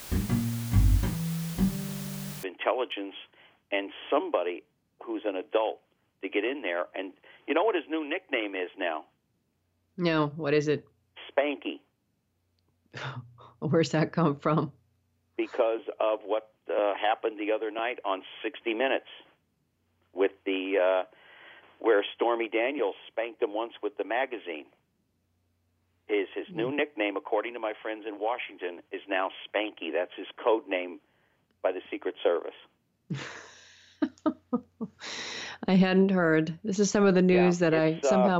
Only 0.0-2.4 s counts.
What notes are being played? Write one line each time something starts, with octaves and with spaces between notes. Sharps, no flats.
G#3 B3
A#2
G1 F2
E3
D3 G3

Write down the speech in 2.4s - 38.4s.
intelligence and somebody who's an adult to get in there. And you know what his new nickname is now? No, what is it? Spanky. Where's that come from? because of what uh, happened the other night on 60 Minutes with the uh, where Stormy Daniels spanked him once with the magazine. His his new nickname, according to my friends in Washington, is now Spanky. That's his code name by the Secret Service. I hadn't heard. This is some of the news that I uh, somehow